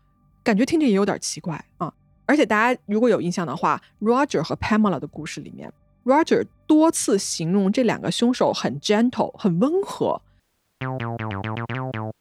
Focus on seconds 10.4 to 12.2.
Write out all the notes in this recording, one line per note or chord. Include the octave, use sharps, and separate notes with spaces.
C3
A#2
A2
G2
A2
A#2
A#2
C3
A2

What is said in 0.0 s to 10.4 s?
感觉听着也有点奇怪啊。而且大家如果有印象的话，Roger 和 Pamela 的故事里面，Roger 多次形容这两个凶手很 gentle，很温和。”